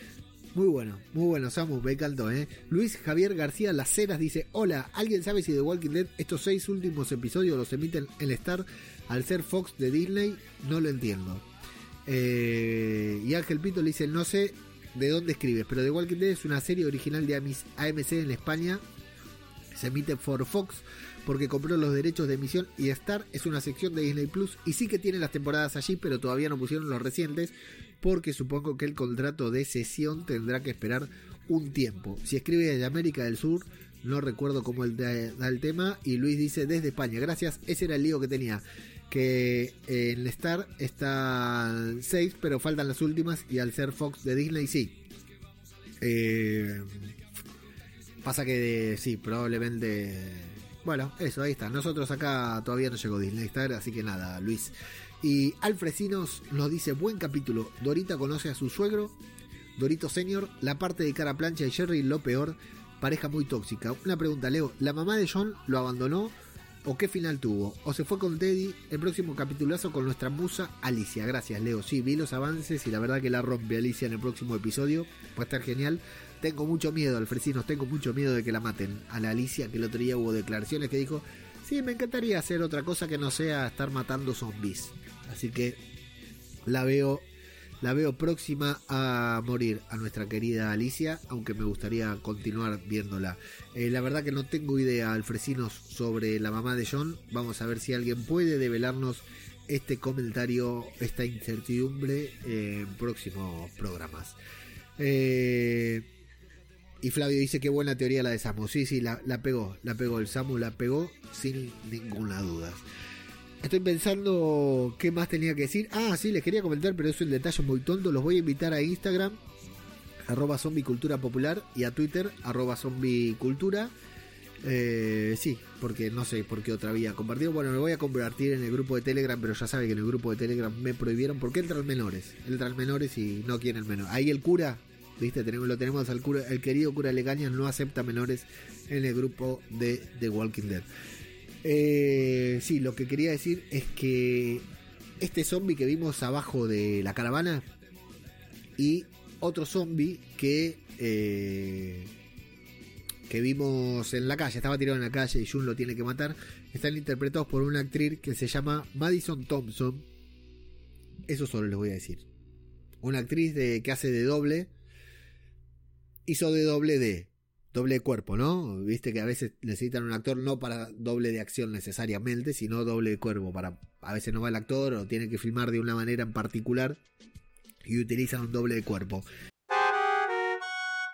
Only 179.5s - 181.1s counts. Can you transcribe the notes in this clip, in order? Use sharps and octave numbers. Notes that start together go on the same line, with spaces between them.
G4 G#4 C5 F#5 G#5 A5
G4 G#4 F#5
F#4 A#4
F#5 C#6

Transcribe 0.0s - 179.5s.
Muy bueno, muy bueno, Samu, me encantó, ¿eh? Luis Javier García Las Heras dice: Hola, ¿alguien sabe si The Walking Dead estos seis últimos episodios los emiten en Star al ser Fox de Disney? No lo entiendo. Eh, y Ángel Pito le dice: No sé de dónde escribes, pero The Walking Dead es una serie original de AMC en España. Se emite por Fox porque compró los derechos de emisión y Star es una sección de Disney Plus y sí que tiene las temporadas allí, pero todavía no pusieron los recientes porque supongo que el contrato de sesión tendrá que esperar un tiempo. Si escribe de América del Sur, no recuerdo cómo el da, el tema y Luis dice desde España. Gracias, ese era el lío que tenía. Que en Star está 6, pero faltan las últimas y al ser Fox de Disney sí. Eh, pasa que sí, probablemente bueno, eso, ahí está. Nosotros acá todavía no llegó Disney Star, así que nada, Luis. Y Alfresinos nos dice, buen capítulo. Dorita conoce a su suegro. Dorito Senior, la parte de cara plancha y Jerry, lo peor. Pareja muy tóxica. Una pregunta, Leo. ¿La mamá de John lo abandonó ¿O qué final tuvo? ¿O se fue con Teddy? El próximo capitulazo con nuestra musa Alicia. Gracias, Leo. Sí, vi los avances y la verdad que la rompe Alicia en el próximo episodio. Va a estar genial. Tengo mucho miedo, Alfresinos, tengo mucho miedo de que la maten. A la Alicia, que el otro día hubo declaraciones que dijo: Sí, me encantaría hacer otra cosa que no sea estar matando zombies. Así que la veo la veo próxima a morir a nuestra querida Alicia, aunque me gustaría continuar viéndola. Eh, la verdad que no tengo idea, Alfresinos, sobre la mamá de John. Vamos a ver si alguien puede develarnos este comentario, esta incertidumbre en próximos programas. Eh, y Flavio dice que buena teoría la de Samu. Sí, sí, la, la pegó, la pegó. El Samu la pegó sin ninguna duda. Estoy pensando qué más tenía que decir. Ah, sí, les quería comentar, pero es un detalle muy tonto. Los voy a invitar a Instagram, arroba zombicultura popular, y a Twitter, arroba zombicultura. Eh, sí, porque no sé por qué otra vía compartido. Bueno, me voy a convertir en el grupo de Telegram, pero ya sabe que en el grupo de Telegram me prohibieron porque entran menores. Entran menores y no quieren menores. Ahí el cura, viste, tenemos, lo tenemos al cura, el querido cura Legañas no acepta menores en el grupo de The Walking Dead. Eh, sí, lo que quería decir es que este zombie que vimos abajo de la caravana y otro zombie que eh, que vimos en la calle, estaba tirado en la calle y Jun lo tiene que matar, están interpretados por una actriz que se llama Madison Thompson. Eso solo les voy a decir. Una actriz de, que hace de doble. Hizo de doble de doble cuerpo, ¿no? Viste que a veces necesitan un actor no para doble de acción necesariamente, sino doble de cuerpo. Para, a veces no va el actor o tiene que filmar de una manera en particular y utilizan un doble de cuerpo.